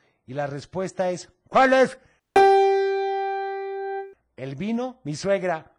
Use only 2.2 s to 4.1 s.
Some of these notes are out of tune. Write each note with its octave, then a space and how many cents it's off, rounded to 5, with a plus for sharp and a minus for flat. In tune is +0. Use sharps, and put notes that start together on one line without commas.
G4 -5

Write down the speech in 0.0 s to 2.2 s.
Y la respuesta es, ¿cuál es?